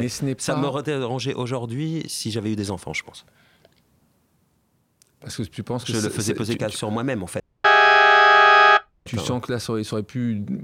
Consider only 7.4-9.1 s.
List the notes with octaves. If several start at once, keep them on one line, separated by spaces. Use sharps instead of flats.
G4 G#4 D#5 E5 F#5 G#5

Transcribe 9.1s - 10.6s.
Tu hein. sens que là, ça aurait, pu,